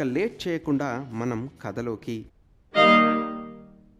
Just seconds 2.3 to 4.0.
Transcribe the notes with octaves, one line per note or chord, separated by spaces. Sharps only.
D#3 G3 A#3 D#5 F5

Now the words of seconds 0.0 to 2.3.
లేట్ చేయకుండా మనం కథలోకి